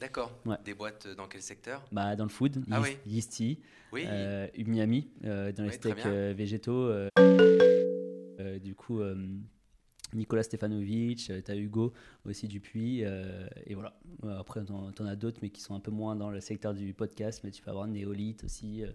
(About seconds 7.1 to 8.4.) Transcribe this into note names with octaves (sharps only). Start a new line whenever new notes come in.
F#3 C#4 B4
A4
B4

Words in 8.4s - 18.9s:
du coup, Nicolas Stefanovic, euh, tu as Hugo aussi Dupuis, euh, et voilà. Euh, après, tu en, as d'autres, mais qui sont un peu moins dans le secteur du podcast, mais tu peux avoir Néolith aussi.